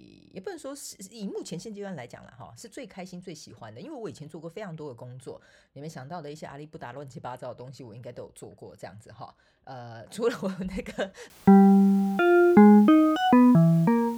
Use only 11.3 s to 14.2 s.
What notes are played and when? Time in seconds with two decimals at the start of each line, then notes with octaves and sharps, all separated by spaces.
11.47 G3
12.19 F4
12.57 G#3
12.88 D#4
13.16 F#5
13.33 B3
13.55 E3
13.87 A#3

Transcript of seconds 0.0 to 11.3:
也不能说是以目前现阶段来讲了哈，是最开心、最喜欢的。因为我以前做过非常多的工作，你们想到的一些阿里不达乱七八糟的东西，我应该都有做过这样子哈。呃，除了我那个，